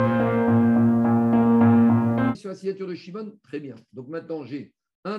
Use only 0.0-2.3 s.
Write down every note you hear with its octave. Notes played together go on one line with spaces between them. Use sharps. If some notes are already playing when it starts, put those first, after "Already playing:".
Already playing: A#2 C5
A#3
A#2
A#2
A#2
A#3
A#2
A#2
C4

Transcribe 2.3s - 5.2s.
sur la signature de Shimon? Très bien. Donc maintenant, j'ai un